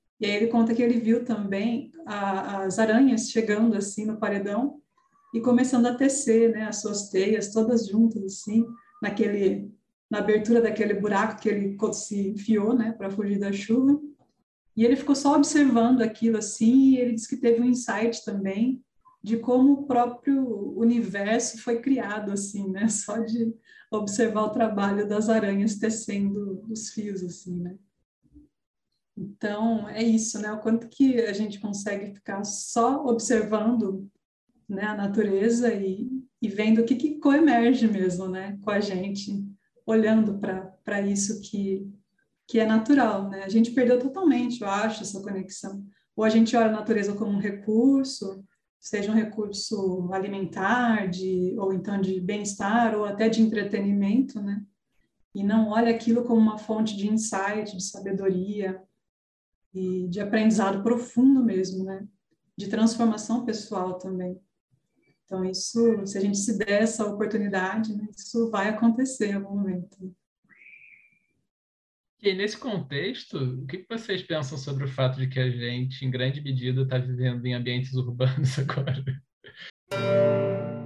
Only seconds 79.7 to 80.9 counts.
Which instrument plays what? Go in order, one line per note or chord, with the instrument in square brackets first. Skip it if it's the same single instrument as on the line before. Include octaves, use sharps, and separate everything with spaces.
[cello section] A#2 D3 F#3 [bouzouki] G3